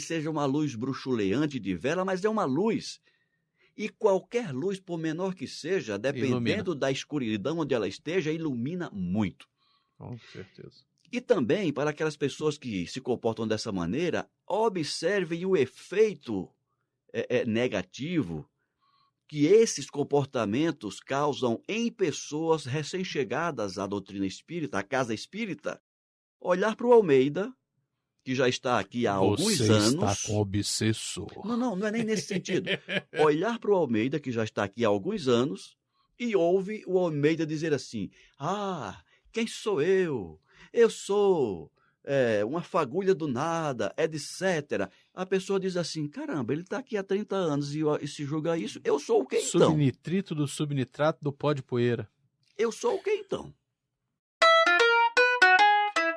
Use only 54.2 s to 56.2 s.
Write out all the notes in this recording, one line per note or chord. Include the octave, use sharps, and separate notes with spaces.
E5
F4
A#4
B4
F#4
G#4
E4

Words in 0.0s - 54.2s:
seja uma luz bruxuleante de vela, mas é uma luz. E qualquer luz, por menor que seja, dependendo ilumina. da escuridão onde ela esteja, ilumina muito. Com certeza. E também, para aquelas pessoas que se comportam dessa maneira, observem o efeito é, é, negativo que esses comportamentos causam em pessoas recém-chegadas à doutrina espírita, à casa espírita. Olhar para o Almeida, que já está aqui há Você alguns anos. está com obsessor. Não, não, não é nem nesse sentido. Olhar para o Almeida, que já está aqui há alguns anos, e ouve o Almeida dizer assim: Ah, quem sou eu? Eu sou é, uma fagulha do nada, etc. A pessoa diz assim: caramba, ele está aqui há 30 anos e, e, se julga isso. Eu sou o que então? Subnitrito do subnitrato do pó de poeira. Eu sou o que então?